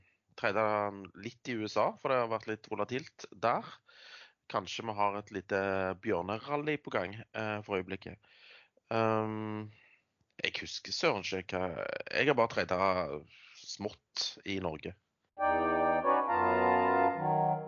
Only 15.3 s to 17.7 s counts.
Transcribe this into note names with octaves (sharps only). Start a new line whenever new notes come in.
E2 D#4 D5 G5
C#4 D#4 F#4 B4 C#5 D5
F#2 B3 F4 F5 A5 A#5
D#3 F#3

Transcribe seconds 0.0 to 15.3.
trada den litt i USA, for det har vært litt volatilt der. Kanskje vi har et lite bjørnerally på gang eh, for øyeblikket. Um, jeg husker søren ikke hva Jeg har bare trada smått i Norge.